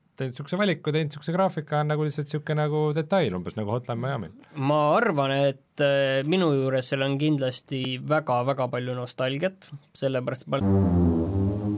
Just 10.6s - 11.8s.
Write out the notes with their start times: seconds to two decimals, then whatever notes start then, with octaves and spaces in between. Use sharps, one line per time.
10.61 G2
10.83 F2
11.04 E2
11.26 G2
11.48 G#2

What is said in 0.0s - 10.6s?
teinud niisuguse valiku, teinud niisuguse graafika, on nagu lihtsalt niisugune nagu detail, umbes nagu Hotline Miami'l. ma arvan, et äh, minu juures seal on kindlasti väga-väga palju nostalgiat, sellepärast et ma